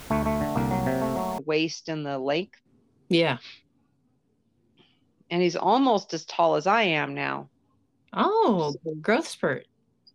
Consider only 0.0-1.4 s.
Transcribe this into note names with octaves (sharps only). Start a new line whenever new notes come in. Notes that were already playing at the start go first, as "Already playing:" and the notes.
D2 A3
A3
D3
C2 A#3
F#3
C3
A3
F#3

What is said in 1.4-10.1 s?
waist and the length. Yeah. And he's almost as tall as I am now. Oh, so, growth spurt.